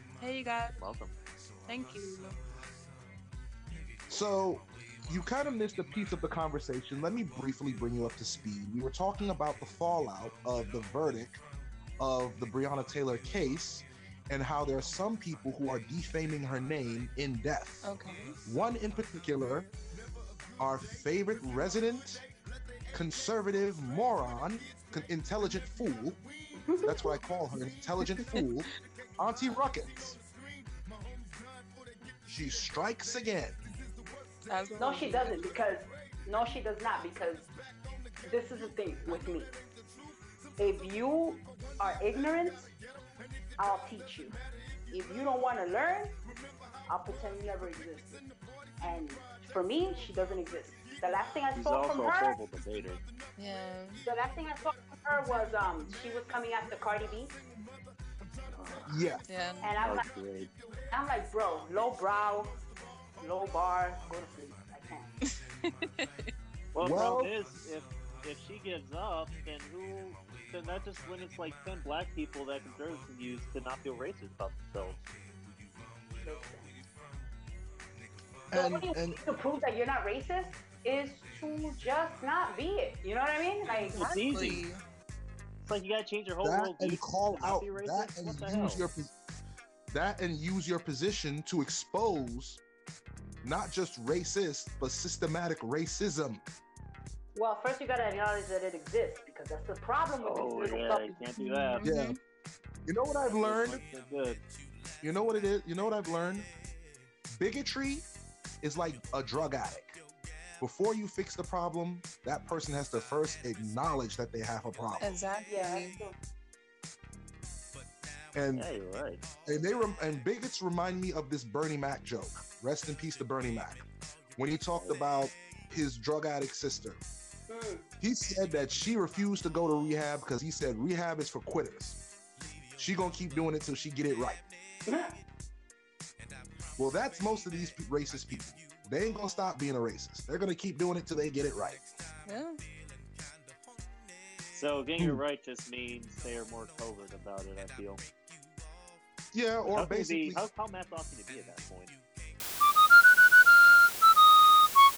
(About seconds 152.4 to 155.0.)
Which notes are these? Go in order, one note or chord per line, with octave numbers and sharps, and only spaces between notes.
D6
D#6
F6
F#6
F#6
F#6
F6
E6
D#6
C#6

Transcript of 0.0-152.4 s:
Hey, you guys. Welcome. Thank you. So, you kind of missed a piece of the conversation. Let me briefly bring you up to speed. We were talking about the fallout of the verdict of the Breonna Taylor case and how there are some people who are defaming her name in death. Okay. One in particular, our favorite resident conservative moron, intelligent fool. That's what I call her, intelligent fool, Auntie Ruckus. She strikes again. No, she doesn't because no, she does not because this is the thing with me. If you are ignorant, I'll teach you. If you don't want to learn, I'll pretend you never existed. And for me, she doesn't exist. The last thing I She's saw from also a her, horrible debater. Yeah. the last thing I saw from her was um she was coming after Cardi B, Yeah. Yeah. and I'm was like, great. I'm like, bro, low brow, low bar, go to sleep. I can't. Well, the Well- problem is, if if she gives up, then who? Then that just limits like ten black people that conservatives can use to not feel racist about themselves. The And only way and to prove that you're not racist is to just not be it. You know what I mean? Like, It's easy. It's like you gotta change your whole that world and call to not out be racist. that and use hell? your that and use your position to expose not just racist but systematic racism. well, first you gotta acknowledge that it exists because that's the problem with Oh these yeah, fucking you can't do that. Yeah. You know what I've learned? Good. You know what it is? You know what I've learned? Bigotry is like a drug addict. Before you fix the problem, that person has to first acknowledge that they have a problem. Exactly. Yeah. So- And Yeah, right. and they rem- and bigots remind me of this Bernie Mac joke. Rest in peace to Bernie Mac. When he talked about his drug addict sister, he said that she refused to go to rehab because he said rehab is for quitters. She gonna keep doing it till she get it right. Well, that's most of these racist people. They ain't gonna stop being a racist. They're gonna keep doing it till they get it right. Yeah. So getting it Hmm. right just means they are more covert about it. I feel. Yeah, or how basically, be, how how messed off can you be at that point?